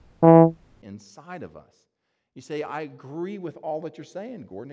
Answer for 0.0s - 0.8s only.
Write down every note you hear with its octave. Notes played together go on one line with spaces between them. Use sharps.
E3